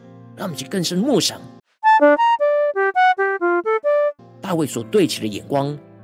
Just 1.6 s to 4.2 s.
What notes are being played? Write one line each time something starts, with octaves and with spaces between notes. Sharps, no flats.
A5
D4
A#5
D5
G4
F#5
G4
F4
A4
D5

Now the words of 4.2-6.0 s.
大卫所对齐的眼光。